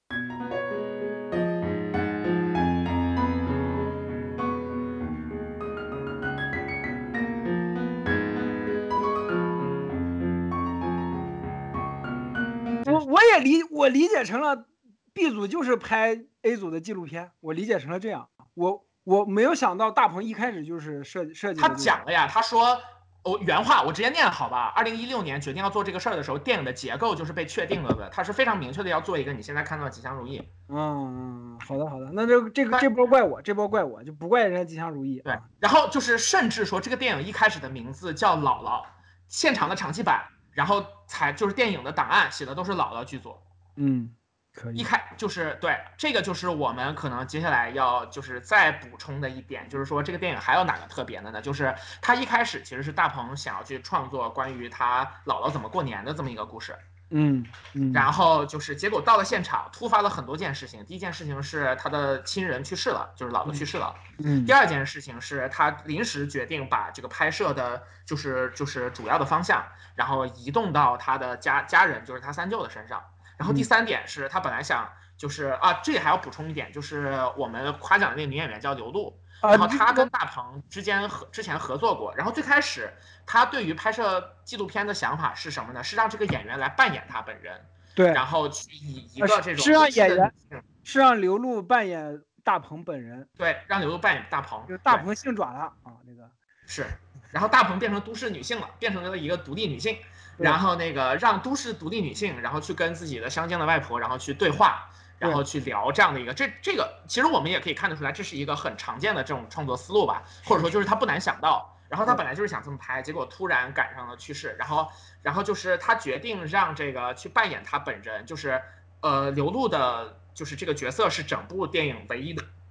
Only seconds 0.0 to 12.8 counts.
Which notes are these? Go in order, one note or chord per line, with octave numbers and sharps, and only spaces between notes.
B2 G#6
A#5
B3
C#5
G#3
G#3
F3 D#5
G#2
G#2 F#5
F3
F2 G#5
F2 A#5
B3 B5
C#3
G#3
B2
B3 C#6
B2
D#2
G#3
G#3 D#6
F6
C#3 D#6
F6
C#2 F#6
G#6
C#2 B6
C#7
B2 B6
A#3 A#6
F3
B3
G#2 G#6
B3
G#3
B5
G#3
C#6
D#6
F3 F6
C#3
F2
F3
F2 C#6
A#5
F3 G#5
A#5
C#2
C#2
C#2 C#6
B2 F6
A#3 F#6
A#3